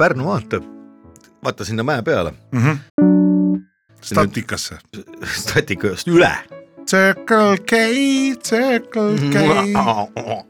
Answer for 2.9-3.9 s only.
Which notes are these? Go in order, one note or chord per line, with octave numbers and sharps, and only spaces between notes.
F#3 D4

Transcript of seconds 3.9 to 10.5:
statikasse. statikast üle. Circle K, Circle K.